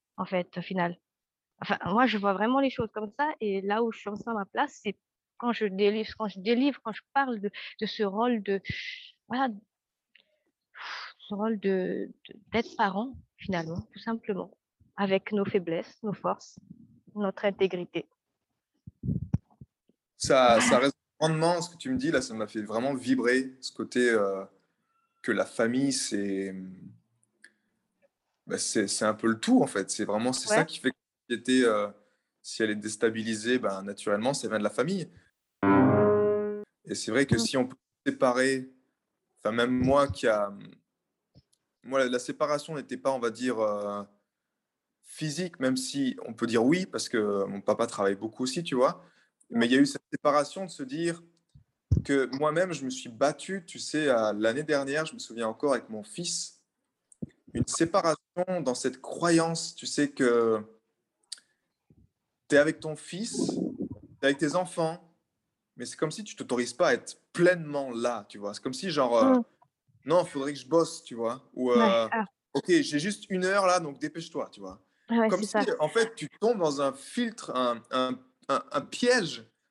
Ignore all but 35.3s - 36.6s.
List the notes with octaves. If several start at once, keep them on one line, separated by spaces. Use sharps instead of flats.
G2
C3
G#2
G#3